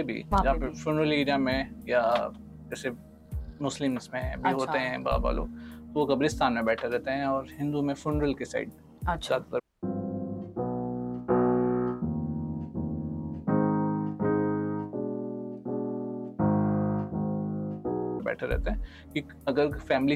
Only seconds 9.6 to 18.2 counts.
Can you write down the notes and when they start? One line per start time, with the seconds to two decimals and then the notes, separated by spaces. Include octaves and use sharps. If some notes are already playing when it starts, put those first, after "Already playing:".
9.83 G#1 G2 F3 C4 F4
10.56 B1 B2 B3
11.28 B1 B2 B3
12.02 F1 D#2 D#3
12.74 F1 D#2 D#3
13.47 G#2 D#3 G#3 C4 D#4
14.19 G#2 D#3 G#3 C4 D#4
14.93 B2 G#3 D4
15.65 B2 G#3 D4
16.39 G#1 G#2 D#3
17.11 G#1 G#2 D#3
17.84 B1 B2 B3 D#4 G#4